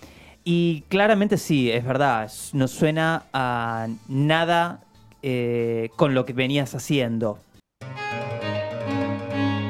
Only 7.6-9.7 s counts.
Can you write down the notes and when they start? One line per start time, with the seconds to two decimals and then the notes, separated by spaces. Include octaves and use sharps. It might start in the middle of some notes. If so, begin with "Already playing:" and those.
7.81 C3
7.96 G#4
8.11 A#2
8.21 C3
8.30 A#2
8.41 G#2 D#4
8.71 A#2
8.80 G#2
8.87 A#2 C#4
9.01 G#2
9.19 A#2
9.30 G#2 C#4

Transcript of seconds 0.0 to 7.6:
Y claramente sí, es verdad, no suena a nada eh, con lo que venías haciendo.